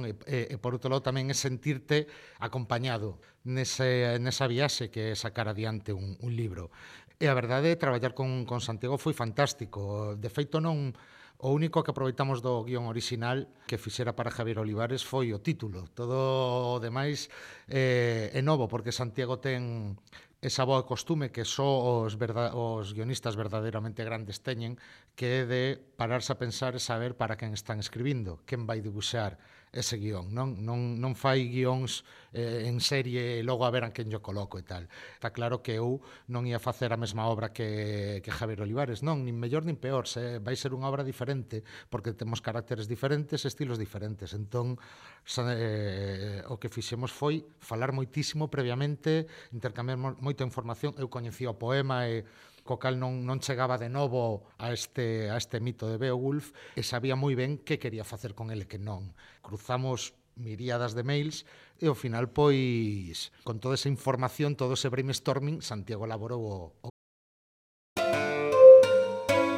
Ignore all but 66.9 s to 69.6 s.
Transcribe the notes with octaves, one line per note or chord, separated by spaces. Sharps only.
F4 E5
D3
C5
A#4
C#4 E4 C#5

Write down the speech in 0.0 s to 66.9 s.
E, e, e por outro lado tamén é sentirte acompañado nese, nesa viaxe que é sacar adiante un, un libro. E a verdade, traballar con, con Santiago foi fantástico. De feito, non O único que aproveitamos do guión orixinal que fixera para Javier Olivares foi o título. Todo o demais eh, é novo, porque Santiago ten esa boa costume que só os, verda, os guionistas verdadeiramente grandes teñen, que é de pararse a pensar e saber para quen están escribindo, quen vai dibuixar, ese guión, non, non, non fai guións eh, en serie e logo a ver a quen yo coloco e tal. Está claro que eu non ia facer a mesma obra que, que Javier Olivares, non, nin mellor nin peor, se, vai ser unha obra diferente, porque temos caracteres diferentes, estilos diferentes. Entón, se, eh, o que fixemos foi falar moitísimo previamente, intercambiar moita información, eu coñecía o poema e co cal non, non chegaba de novo a este, a este mito de Beowulf e sabía moi ben que quería facer con ele que non. Cruzamos miríadas de mails e ao final pois con toda esa información, todo ese brainstorming, Santiago elaborou o, o